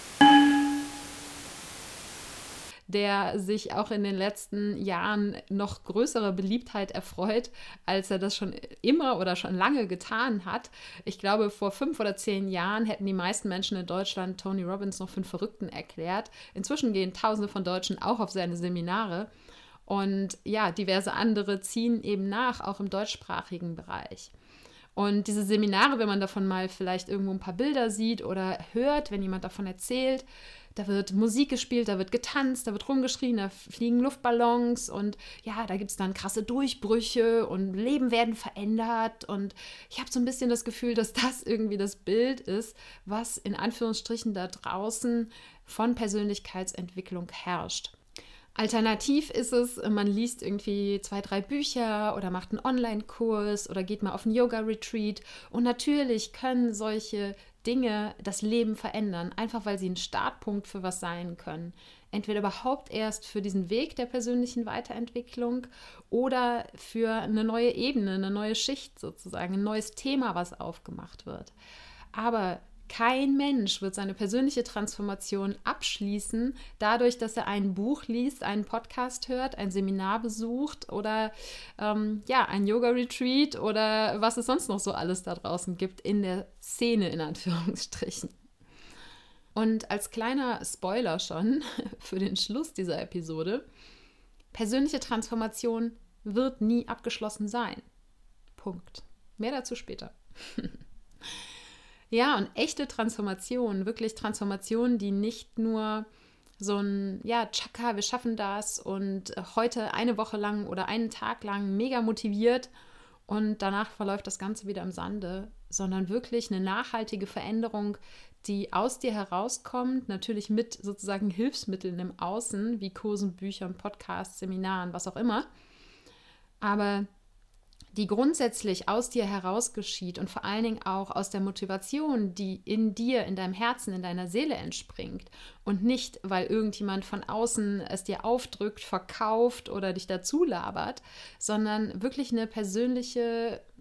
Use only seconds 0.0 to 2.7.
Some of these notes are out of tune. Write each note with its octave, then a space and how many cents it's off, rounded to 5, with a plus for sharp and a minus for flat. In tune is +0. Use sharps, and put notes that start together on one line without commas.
D4 -30